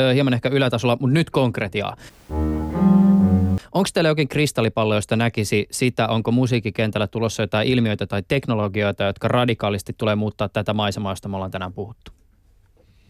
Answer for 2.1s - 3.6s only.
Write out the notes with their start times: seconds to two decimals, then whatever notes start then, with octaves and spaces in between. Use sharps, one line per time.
2.29 D#2
2.70 F3 G3
3.18 F#2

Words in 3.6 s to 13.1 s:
Onko teillä jokin kristallipallo, josta näkisi sitä, onko musiikkikentällä tulossa jotain ilmiöitä tai teknologioita, jotka radikaalisti tulee muuttaa tätä maisemaa, josta me ollaan tänään puhuttu?